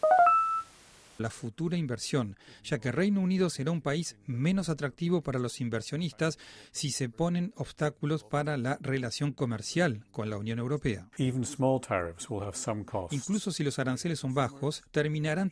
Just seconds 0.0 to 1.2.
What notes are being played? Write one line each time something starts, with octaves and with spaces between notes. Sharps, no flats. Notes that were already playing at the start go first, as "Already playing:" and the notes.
D#5
F#5
F5
E6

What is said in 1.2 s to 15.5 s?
la futura inversión, ya que Reino Unido será un país menos atractivo para los inversionistas si se ponen obstáculos para la relación comercial con la Unión Europea. Incluso si los aranceles son bajos, terminarán